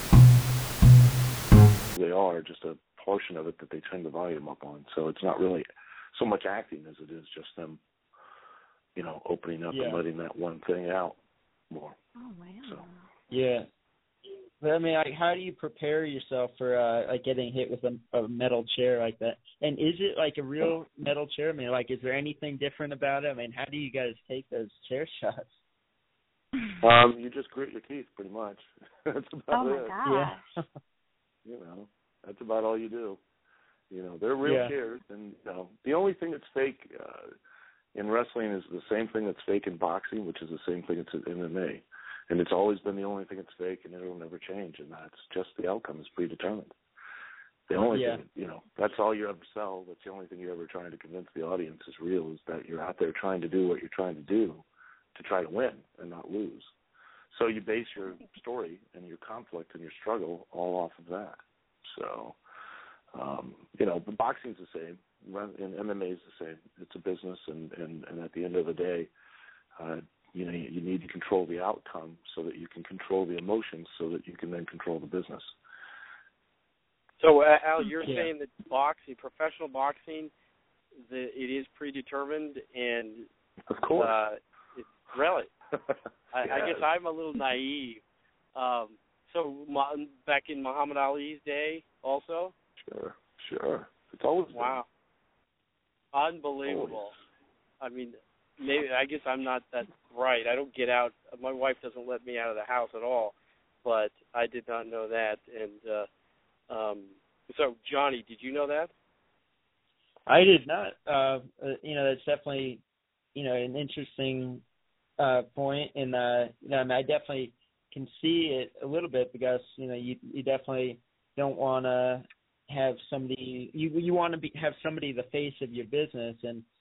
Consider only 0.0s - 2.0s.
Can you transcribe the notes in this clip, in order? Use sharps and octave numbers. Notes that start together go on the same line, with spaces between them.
B2
B2
G#2